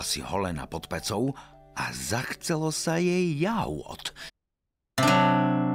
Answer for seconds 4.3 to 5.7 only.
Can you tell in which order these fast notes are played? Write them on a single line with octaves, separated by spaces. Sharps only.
C3 D4 F#3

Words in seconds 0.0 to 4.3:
si Holena pod pecou a zachcelo sa jej jahôd.